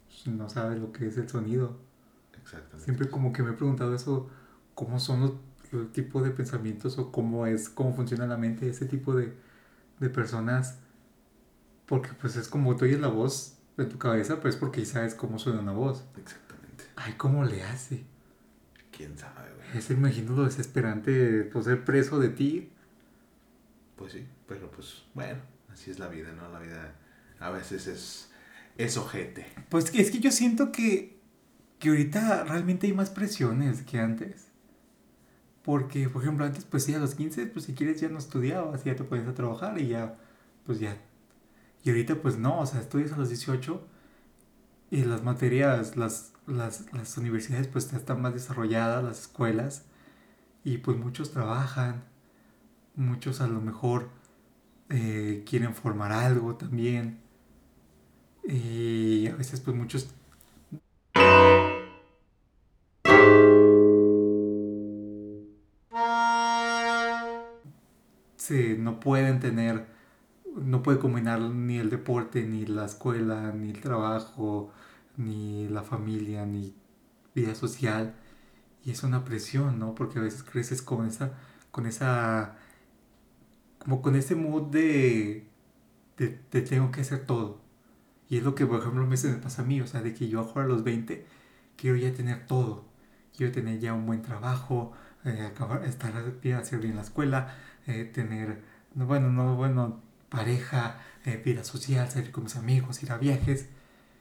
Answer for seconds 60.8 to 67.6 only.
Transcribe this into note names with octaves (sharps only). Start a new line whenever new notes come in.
F#2 D#4 B4 E7
G#2 G4 C#5 E5
A#3 A#4